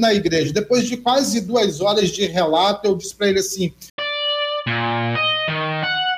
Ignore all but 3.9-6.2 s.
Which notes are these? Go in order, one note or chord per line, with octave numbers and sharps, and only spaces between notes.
D5
A#2
D#5
D#3
F#5